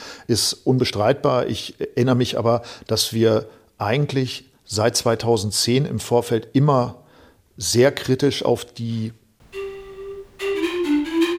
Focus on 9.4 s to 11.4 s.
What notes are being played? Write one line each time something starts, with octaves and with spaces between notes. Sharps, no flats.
G4
G4
E4
F4
D4
E4
F4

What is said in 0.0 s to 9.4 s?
ist unbestreitbar. Ich erinnere mich aber, dass wir eigentlich seit 2010 im Vorfeld immer sehr kritisch auf die,